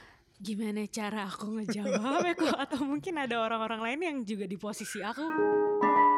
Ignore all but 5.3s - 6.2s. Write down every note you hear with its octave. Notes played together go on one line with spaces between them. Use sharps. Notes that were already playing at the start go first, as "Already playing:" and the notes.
Already playing: D#4
G#4
G#4
G#4
D4 B5
B5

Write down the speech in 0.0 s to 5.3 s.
Gimana cara aku ngejawab kok atau mungkin ada orang-orang lain yang juga di posisi aku